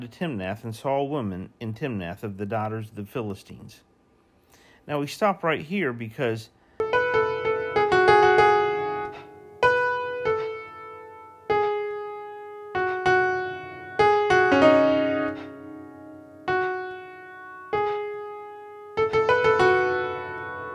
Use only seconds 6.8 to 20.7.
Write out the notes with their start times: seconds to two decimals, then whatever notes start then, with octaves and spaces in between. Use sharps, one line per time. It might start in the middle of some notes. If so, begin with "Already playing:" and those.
Already playing: A4
6.93 B4
7.14 A4
7.45 A4
7.76 G#4
7.92 F#4
8.08 G#4
8.23 F#4
8.38 G#4
9.63 B4
10.25 A4
11.50 G#4
12.75 F#4
13.06 F#4
13.99 G#4
14.30 F#4
14.52 C#4
14.62 D#4
16.48 F#4
17.73 G#4
18.97 A4
19.13 A4
19.29 B4
19.44 A4
19.59 F#4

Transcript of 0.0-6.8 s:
to Timnath and saw a woman in Timnath of the daughters of the Philistines. Now we stop right here because